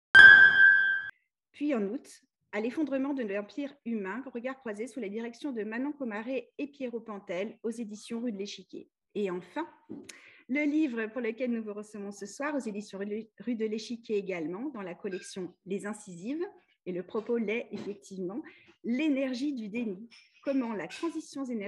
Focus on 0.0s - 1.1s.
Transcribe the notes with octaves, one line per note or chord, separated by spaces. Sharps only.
G6 G#6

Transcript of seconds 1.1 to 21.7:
Puis en août, à l'effondrement de l'Empire humain, regard croisé sous la direction de Manon Comaré et Pierrot Pantel aux éditions Rue de l'Échiquier. Et enfin, le livre pour lequel nous vous recevons ce soir aux éditions Rue de l'Échiquier également, dans la collection Les Incisives. Et le propos l'est effectivement l'énergie du déni. Comment la transition